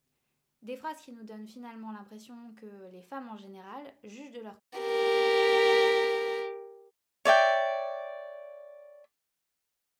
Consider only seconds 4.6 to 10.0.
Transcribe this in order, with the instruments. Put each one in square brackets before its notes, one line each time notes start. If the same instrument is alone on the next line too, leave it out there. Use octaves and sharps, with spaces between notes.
[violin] G4 A#4
[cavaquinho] C#5 D5 E5 G5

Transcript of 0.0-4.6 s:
Des phrases qui nous donnent finalement l'impression que les femmes en général jugent de leur